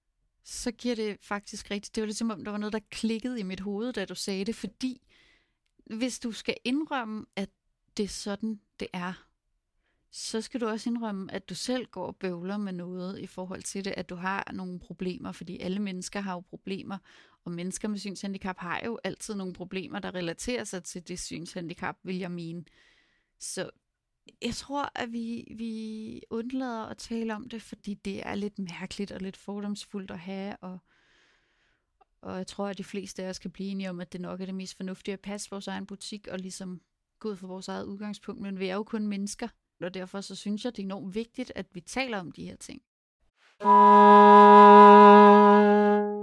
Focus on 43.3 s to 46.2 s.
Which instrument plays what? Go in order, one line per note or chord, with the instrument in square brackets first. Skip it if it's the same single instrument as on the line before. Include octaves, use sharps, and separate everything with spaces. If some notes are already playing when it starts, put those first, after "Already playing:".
[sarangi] G#3 [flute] B5